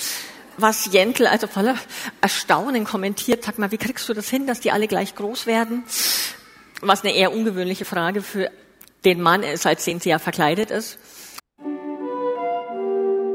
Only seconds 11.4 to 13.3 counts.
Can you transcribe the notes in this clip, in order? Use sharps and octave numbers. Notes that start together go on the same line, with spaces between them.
D4 F#4
B4
F5
A#3 G4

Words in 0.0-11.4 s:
Was Jentel also voller Erstaunen kommentiert, sag mal, wie kriegst du das hin, dass die alle gleich groß werden? Was eine eher ungewöhnliche Frage für den Mann ist, als den sie ja verkleidet ist.